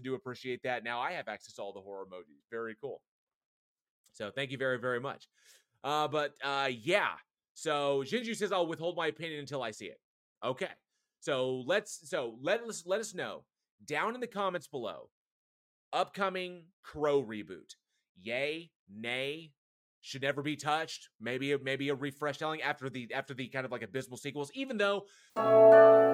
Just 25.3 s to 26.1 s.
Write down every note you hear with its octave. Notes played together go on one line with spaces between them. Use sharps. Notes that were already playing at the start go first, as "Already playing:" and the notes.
B2 A3 C#4 C#5 E5
D5 F#5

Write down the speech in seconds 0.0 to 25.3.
I do appreciate that. Now I have access to all the horror emojis. Very cool. So thank you very, very much. Uh, but uh, yeah. So Jinju says I'll withhold my opinion until I see it. Okay. So let's so let us let us know down in the comments below. Upcoming Crow reboot. Yay, nay, should never be touched. Maybe maybe a refresh telling after the after the kind of like abysmal sequels. Even though